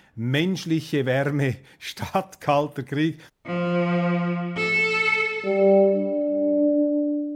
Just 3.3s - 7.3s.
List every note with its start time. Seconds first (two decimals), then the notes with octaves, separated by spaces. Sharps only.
3.46 F3
4.56 A4
5.44 G3
5.94 D4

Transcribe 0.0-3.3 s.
menschliche Wärme statt kalter Krieg.